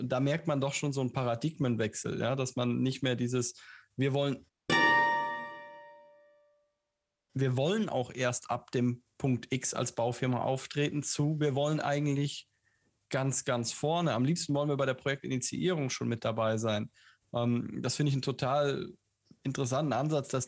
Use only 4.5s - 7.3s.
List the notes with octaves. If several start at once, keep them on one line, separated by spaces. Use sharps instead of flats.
D5 A#5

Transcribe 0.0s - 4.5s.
da merkt man doch schon so einen Paradigmenwechsel, ja, dass man nicht mehr dieses, wir wollen,